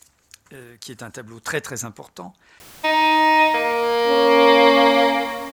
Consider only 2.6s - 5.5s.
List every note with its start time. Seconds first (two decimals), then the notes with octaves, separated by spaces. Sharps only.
2.84 D#4
3.55 A#3
4.08 C#4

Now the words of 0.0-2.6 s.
qui est un tableau très très important